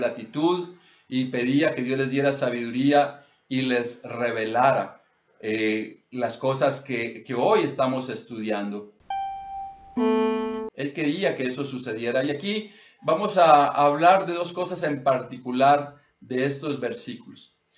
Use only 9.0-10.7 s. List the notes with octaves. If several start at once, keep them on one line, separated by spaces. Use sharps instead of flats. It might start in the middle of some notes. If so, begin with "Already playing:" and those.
G5
A3 B3